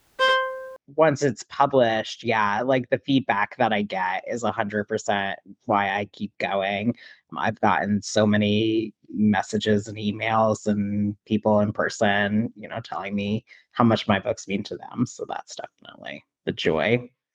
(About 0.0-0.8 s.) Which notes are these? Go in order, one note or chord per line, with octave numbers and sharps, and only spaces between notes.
C5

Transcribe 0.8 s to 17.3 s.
once it's published, yeah, like the feedback that I get is 100% why I keep going. I've gotten so many messages and emails and people in person, you know, telling me how much my books mean to them. So that's definitely the joy.